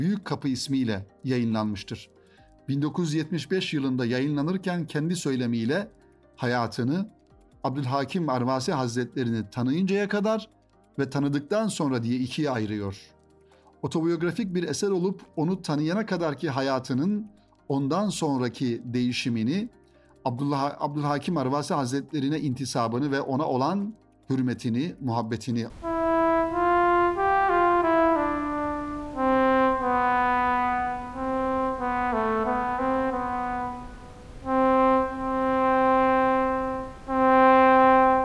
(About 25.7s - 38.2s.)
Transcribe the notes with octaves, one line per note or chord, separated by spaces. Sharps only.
E4
F4
G4
F4
E4
D4
C4
B3
C4
B3
A3
B3
C4
B3
C4
C4
C4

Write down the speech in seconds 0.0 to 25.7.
Büyük Kapı ismiyle yayınlanmıştır. 1975 yılında yayınlanırken kendi söylemiyle hayatını Abdülhakim Arvasi Hazretlerini tanıyıncaya kadar ve tanıdıktan sonra diye ikiye ayırıyor. Otobiyografik bir eser olup onu tanıyana kadarki hayatının ondan sonraki değişimini Abdullah Abdülhakim Arvasi Hazretlerine intisabını ve ona olan hürmetini, muhabbetini